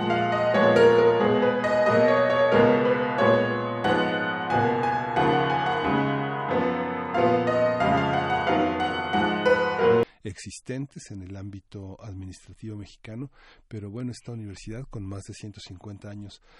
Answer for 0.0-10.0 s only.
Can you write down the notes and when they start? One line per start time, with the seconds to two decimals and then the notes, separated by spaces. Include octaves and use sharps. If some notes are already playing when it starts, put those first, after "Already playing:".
Already playing: A#2 F3 G#3 F#5
0.10 F5
0.32 D#5
0.54 A#2 F3 G#3 B3 C#5
0.76 A#4
0.98 A#4
1.20 B2 G#3 B3 G#4
1.42 B4
1.64 D#5
1.86 B2 F#3 A#3 D#5
2.08 C#5
2.30 C#5
2.52 C#2 B2 G#3 B3 A#4
2.85 B4
3.18 A#2 G#3 B3 C#5
3.84 G#2 F3 G#3 B3 F#5
4.50 C#2 B2 A#3 G#5
4.83 G#5
5.16 D#2 C#3 F3 A#3 F#5
5.33 F#5
5.50 G#5
5.66 F#5
5.83 D#2 C#3 G#3
6.49 F#2 F3 B3
7.14 A#2 F3 B3 F5
7.47 D#5
7.80 F2 C#3 F3 G#3 F5
7.97 F5
8.13 F#5
8.30 F#5
8.47 F2 D#3 F#3 B3 F5
8.80 F#5
9.13 G#2 F3 G#3 F#5
9.46 B4
9.79 A#2 F#3 A#3 A#4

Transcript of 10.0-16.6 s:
existentes en el ámbito administrativo mexicano, pero bueno, esta universidad con más de 150 años,